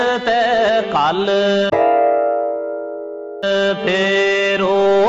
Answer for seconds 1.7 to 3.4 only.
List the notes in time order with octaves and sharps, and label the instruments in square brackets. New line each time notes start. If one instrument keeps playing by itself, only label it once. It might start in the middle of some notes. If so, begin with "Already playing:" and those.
[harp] E4 G#4 A#4 D5 E5 F5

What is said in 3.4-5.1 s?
پھیرو